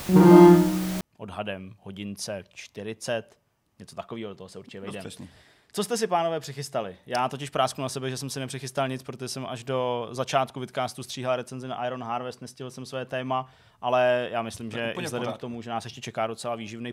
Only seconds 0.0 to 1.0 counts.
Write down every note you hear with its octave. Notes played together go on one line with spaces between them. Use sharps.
F#3
D#3
F3
D#4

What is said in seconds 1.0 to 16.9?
odhadem hodince 40, něco takového, do toho se určitě vejdeme. Co jste si, pánové, přichystali? Já totiž prásknu na sebe, že jsem si nepřichystal nic, protože jsem až do začátku vidcastu stříhal recenzi na Iron Harvest, nestihl jsem své téma, ale já myslím, tak že i vzhledem k tomu, že nás ještě čeká docela výživný